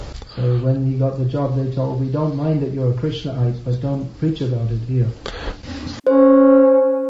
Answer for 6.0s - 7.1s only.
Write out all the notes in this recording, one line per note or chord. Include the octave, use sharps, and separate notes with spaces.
C#4 C5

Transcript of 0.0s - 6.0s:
So when he got the job, they told, we don't mind that you're a Krishnaite, but don't preach about it here.